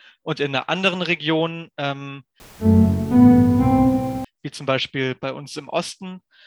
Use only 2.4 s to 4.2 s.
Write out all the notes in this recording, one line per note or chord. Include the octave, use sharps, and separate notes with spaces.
F#1 F#2 A3
A1 G2 B3
C2 C3 C4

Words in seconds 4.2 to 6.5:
wie zum Beispiel bei uns im Osten,